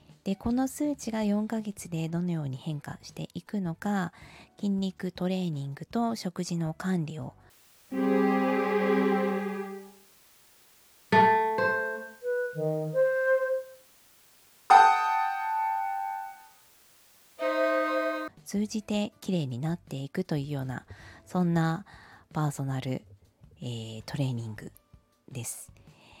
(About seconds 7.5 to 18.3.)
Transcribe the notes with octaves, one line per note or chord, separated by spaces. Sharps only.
G3 C4 G4 G#4
A3
C5
B4
D#3
C5
F#5 G5 A5 D#6
D#4 C5 E5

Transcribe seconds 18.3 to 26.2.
通じて綺麗になっていくというような、そんなパーソナル、えー、トレーニングです。